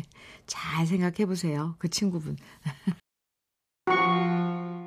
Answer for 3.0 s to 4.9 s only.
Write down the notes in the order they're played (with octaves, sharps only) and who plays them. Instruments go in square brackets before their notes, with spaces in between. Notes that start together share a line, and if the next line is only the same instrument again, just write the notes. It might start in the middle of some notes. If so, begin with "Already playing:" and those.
[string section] F3 [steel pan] F#4 C#6